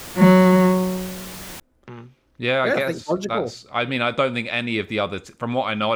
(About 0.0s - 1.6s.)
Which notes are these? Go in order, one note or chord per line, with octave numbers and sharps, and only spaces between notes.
F#3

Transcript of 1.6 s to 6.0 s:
Hmm. Yeah, I Yeah, I think guess it's that's. I mean, I don't think any of the other, t- from what I know, I